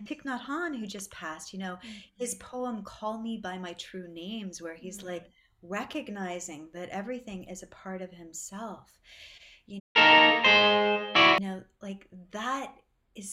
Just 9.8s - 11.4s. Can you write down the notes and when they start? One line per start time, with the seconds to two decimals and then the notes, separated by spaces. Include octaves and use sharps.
9.96 A#3 D#4 A4 A#4
10.44 G#3 C5
11.15 E4 F#4 D5